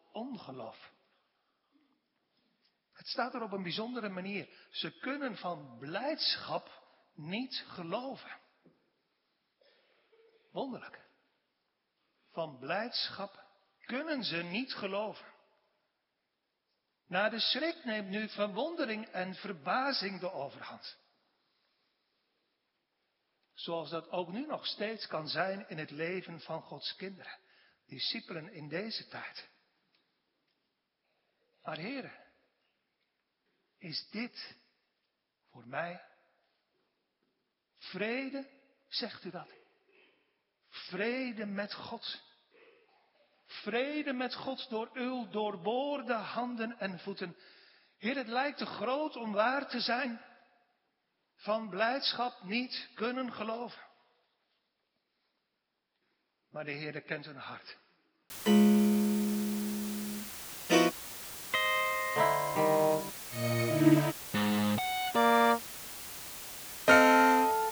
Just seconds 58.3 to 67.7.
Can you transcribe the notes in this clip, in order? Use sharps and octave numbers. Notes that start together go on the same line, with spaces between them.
C#2 B5
F3 B3 D#4 E4 F#4 B4
C5 D#5
D3 D#4 E4
D#3 G3
A#2 D#5 C#7
D3 D#4 E4
G#2
F#5
A#3 D5
C4 A4 D#5 F5 F6 C#7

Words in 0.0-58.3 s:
ongeloof. Het staat er op een bijzondere manier. Ze kunnen van blijdschap niet geloven. Wonderlijk. Van blijdschap kunnen ze niet geloven. Na de schrik neemt nu verwondering en verbazing de overhand. Zoals dat ook nu nog steeds kan zijn in het leven van Gods kinderen, discipelen in deze tijd. Maar heren, is dit voor mij vrede, zegt u dat? Vrede met God. Vrede met God door uw doorboorde handen en voeten. Heer, het lijkt te groot om waar te zijn. Van blijdschap niet kunnen geloven. Maar de Heer kent hun hart.